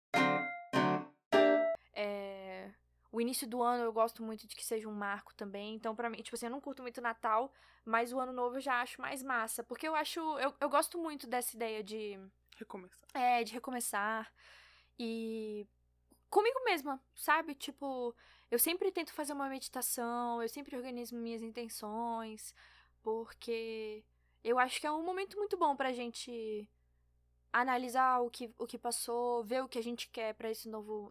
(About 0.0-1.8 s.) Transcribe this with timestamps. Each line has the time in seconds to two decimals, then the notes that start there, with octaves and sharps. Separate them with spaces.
0.14 D3 F#3 A3 C4 F5
0.73 D3 F#3 A3 C4
1.32 A#3 D4 G4 E5